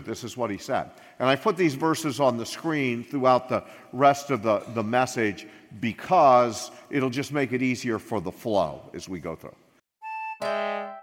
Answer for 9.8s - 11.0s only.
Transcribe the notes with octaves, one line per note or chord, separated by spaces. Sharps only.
A5
G#3 D5 E5 G5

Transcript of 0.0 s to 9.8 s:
This is what he said. And I put these verses on the screen throughout the rest of the, the message because it'll just make it easier for the flow as we go through.